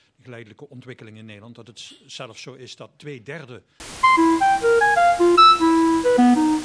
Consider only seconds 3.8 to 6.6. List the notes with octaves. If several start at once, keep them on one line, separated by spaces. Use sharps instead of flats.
C6
E4
G5
A#4
G#5
F5
F4
E6
E4
B4
B3
D#4